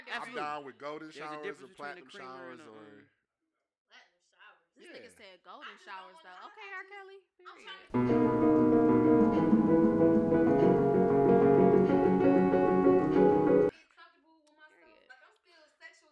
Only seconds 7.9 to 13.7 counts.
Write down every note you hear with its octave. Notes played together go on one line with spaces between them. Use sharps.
B2
A#3 D#4
B2
A#3 D#4
B2
A#3 D#4
B2
A#3 D#4
G#2
E3 B3 E4 B4
G#2
E3 B3 E4 B4
G#2
E3 B3 E4 B4
G#2
E3 B3 E4 B4
C#3
F#3 A#3
C#3
F#3 A#3
C#3
F#3 A#3
C#3
F#3 A#3
F#3
C#4 F#4
F#3
C#4 F#4
F#3
C#4 F#4
F#3
C#4 F#4
D#3
F#3 C#4 G#4 B4
D#3
F#3 C#4 G#4 B4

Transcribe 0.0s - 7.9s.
I'm different. Absolutely. down with golden There's a showers difference or platinum showers or. Platinum. This Yeah. nigga said golden showers though. wanna- Okay, R. just- Kelly. I'm trying to Period.